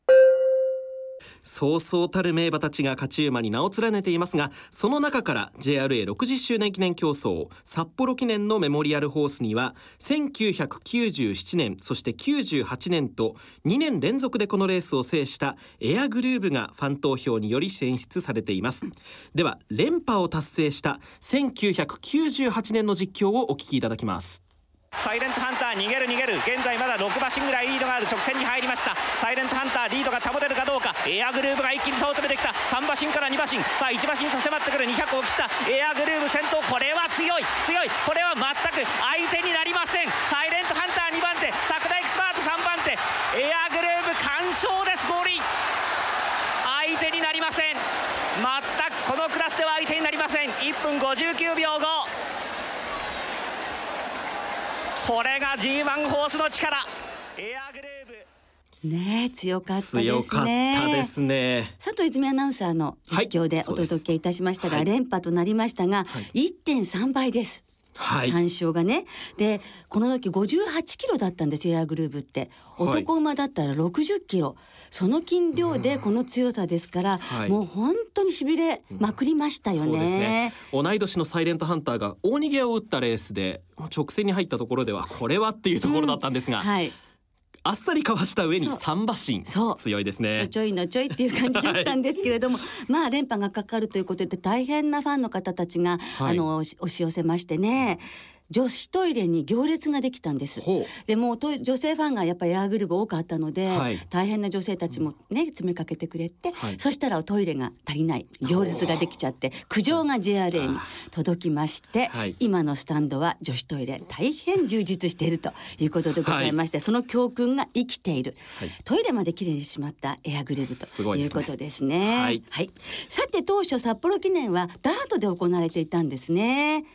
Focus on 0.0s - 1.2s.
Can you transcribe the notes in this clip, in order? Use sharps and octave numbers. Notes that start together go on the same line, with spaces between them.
C5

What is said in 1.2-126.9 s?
そうそうたる名馬たちが勝ち馬に名を連ねていますが、その中から JRA60 周年記念競争、札幌記念のメモリアルホースには、1997年、そして98年と 2年連続でこのレースを制したエアグルーブがファン投票により選出されています。では、連覇を達成した1998 98年の実況をお聞きいただきます。サイレントハンター逃げる逃げる。現在まだ6馬身ぐらいリードがある直線に入りました。サイレントハンターリードが保てるかどうか。エアグルーヴが一気に差を詰めてきた。3馬身から2馬身さあ1馬身差迫ってくる。200を切った。エアグルーヴ先頭。これは強い。強い。これは全く相手になりません。サイレントハンター2番手。桜エキスパート3番手。エアグルーヴ完勝ですゴール 相手になりません全くこのクラスでは相手になりません1分59秒後 これが G1 ホースの力。エアグルーヴね強かったですね。強かったですね。佐藤泉アナウンサーの実況でお届けいたしましたが、はい、連覇となりましたが、はい、1.3倍ですはい。単勝がね。で、この時58キロだったんですよ、エアグルーヴって。男馬だったら60キロ。はい、その斤量でこの強さですから、はい、もう本当に痺れまくりましたよね,、うん、そうですね。同い年のサイレントハンターが大逃げを打ったレースで、直線に入ったところでは、これはっていうところだったんですが。うん、はい。あっさりかわした上に三馬身強いですね。ちょちょいのちょいっていう感じだったんですけれども、はい、まあ連覇がかかるということで大変なファンの方たちが、はい、あの押し寄せましてね女子トイレに行列ができたんです。でも女性ファンがやっぱりエアグルーヴ多かったので、はい、大変な女性たちもね、詰めかけてくれて、はい、そしたらトイレが足りない、行列ができちゃって、苦情が JRA に 届きまして、はい、今のスタンドは女子トイレ大変充実しているということでございまして、その教訓が生きている、トイレまできれいにしまったエアグルーヴということですね。すね。はい、さて当初札幌記念はダートで行われていたんですね。